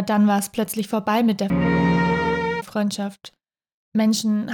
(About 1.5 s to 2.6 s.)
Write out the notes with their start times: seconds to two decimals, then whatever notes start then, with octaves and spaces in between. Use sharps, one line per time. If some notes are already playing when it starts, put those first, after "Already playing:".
Already playing: D#2 C#3 F3
1.62 A#4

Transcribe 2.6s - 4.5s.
Freundschaft. Menschen